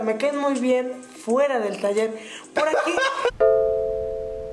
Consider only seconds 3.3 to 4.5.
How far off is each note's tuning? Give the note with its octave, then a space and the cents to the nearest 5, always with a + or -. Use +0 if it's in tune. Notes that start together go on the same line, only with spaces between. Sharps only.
A4 +0 C5 +0 E5 +0